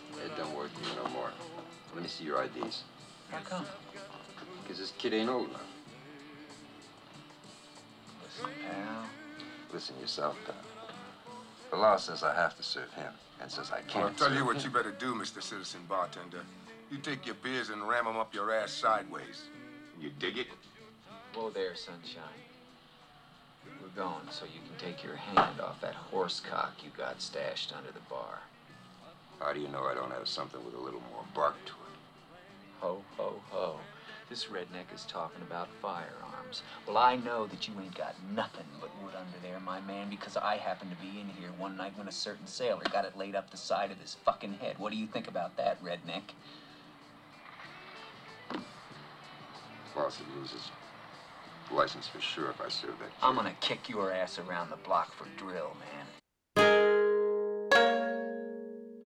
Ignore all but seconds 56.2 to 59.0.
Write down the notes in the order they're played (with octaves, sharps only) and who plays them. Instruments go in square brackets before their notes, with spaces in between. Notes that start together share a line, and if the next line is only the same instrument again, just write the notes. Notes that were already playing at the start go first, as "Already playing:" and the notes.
[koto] G#3 G#4 A#4
[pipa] A#3 C#5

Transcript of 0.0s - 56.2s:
It don't work for you no more. Let me see your IDs. How come? Because this kid ain't old enough. Listen, pal. Listen yourself, pal. The law says I have to serve him, and says I can't. I'll tell you what him. you better do, Mr. Citizen Bartender. You take your beers and ram them up your ass sideways. You dig it? Whoa there, sunshine. Going so you can take your hand off that horse cock you got stashed under the bar. How do you know I don't have something with a little more bark to it? Ho, ho, ho. This redneck is talking about firearms. Well, I know that you ain't got nothing but wood under there, my man, because I happened to be in here one night when a certain sailor got it laid up the side of his fucking head. What do you think about that, redneck? Boss, loses license for sure if I serve that kid. I'm gonna kick your ass around the block for drill, man.